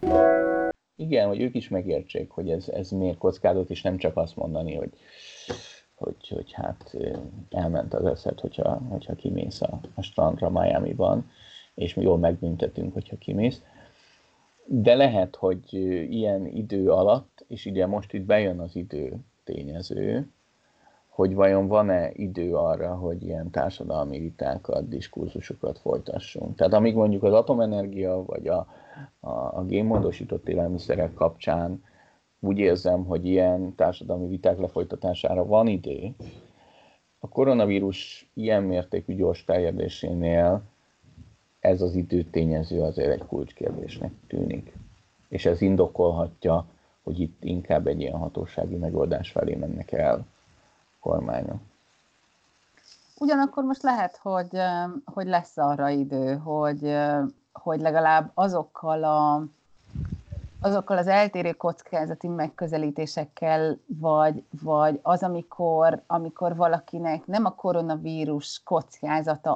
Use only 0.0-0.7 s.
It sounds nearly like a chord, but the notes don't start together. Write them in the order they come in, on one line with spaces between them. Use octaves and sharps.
F#4 E4 C#5 B4